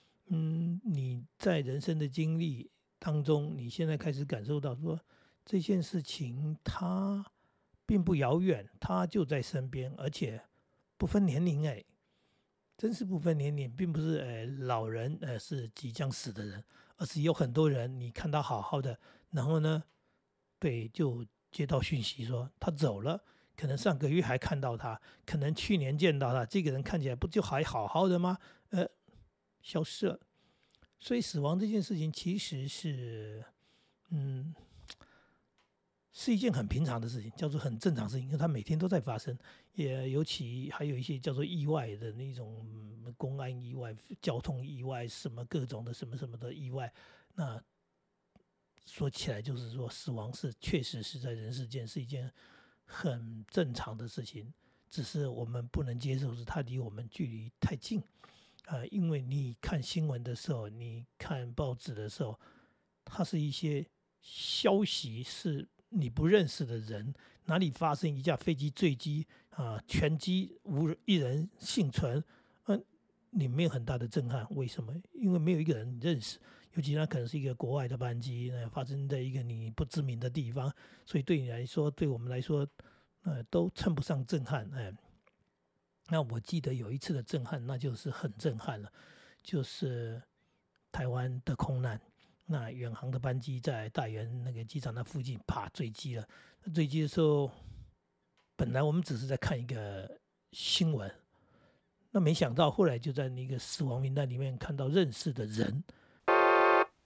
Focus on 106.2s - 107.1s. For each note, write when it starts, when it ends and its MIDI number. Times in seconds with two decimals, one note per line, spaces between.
106.28 106.82 65
106.28 106.82 67
106.28 106.82 69
106.28 106.82 72
106.28 106.82 73
106.28 106.82 75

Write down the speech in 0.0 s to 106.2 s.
嗯，你在人生的经历当中，你现在开始感受到说这件事情它并不遥远，它就在身边，而且不分年龄哎。真是不分年龄，并不是呃老人呃是即将死的人，而是有很多人，你看他好好的，然后呢，对，就接到讯息说他走了，可能上个月还看到他，可能去年见到他，这个人看起来不就还好好的吗？呃，消失了。所以死亡这件事情其实是，嗯。是一件很平常的事情，叫做很正常事情，因为它每天都在发生。也尤其还有一些叫做意外的那种公安意外、交通意外，什么各种的什么什么的意外。那说起来就是说，死亡是确实是在人世间是一件很正常的事情，只是我们不能接受是它离我们距离太近，呃，因为你看新闻的时候，你看报纸的时候，它是一些消息是你不认识的人，哪里发生一架飞机坠机啊，全机无一人幸存，嗯，你没有很大的震撼。为什么？因为没有一个人认识，尤其那可能是一个国外的班机，那发生在一个你不知名的地方，所以对你来说，对我们来说，呃，都称不上震撼，哎。那我记得有一次的震撼，那就是很震撼了，就是台湾的空难。那远航的班机在大园那个机场那附近，啪坠机了。坠机的时候，本来我们只是在看一个新闻，那没想到后来就在那个死亡名单里面看到认识的人，